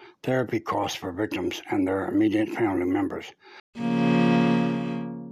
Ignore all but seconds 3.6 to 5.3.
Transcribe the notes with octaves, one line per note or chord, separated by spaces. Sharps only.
C#3 F3 A#3